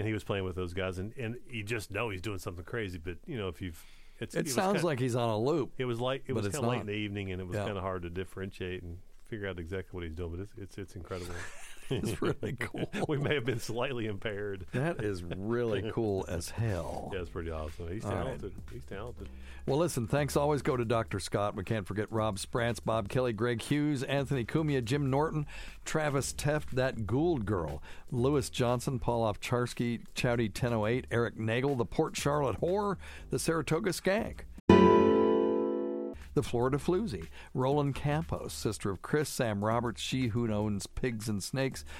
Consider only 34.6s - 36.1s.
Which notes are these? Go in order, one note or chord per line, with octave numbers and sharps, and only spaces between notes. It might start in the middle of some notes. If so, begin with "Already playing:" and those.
A3 C#4 F4 G4 A4 B4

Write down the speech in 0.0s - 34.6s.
and he was playing with those guys, and, and you just know he's doing something crazy. But you know, if you've it's, It sounds kinda- like he's on a loop. It was like it was kind of late in the evening, and it was Yeah. kind of hard to differentiate and figure out exactly what he's doing. But it's it's, it's incredible. is really cool. we may have been slightly impaired. That is really cool as hell. Yeah, it's pretty awesome. He's All right. talented. He's talented. Well, listen, thanks always go to Dr. Scott. We can't forget Rob Sprance, Bob Kelly, Greg Hughes, Anthony Cumia, Jim Norton, Travis Teft, that Gould girl, Lewis Johnson, Paul Ofcharsky, Chowdy 1008, Eric Nagel, the Port Charlotte Horror, the Saratoga Skank.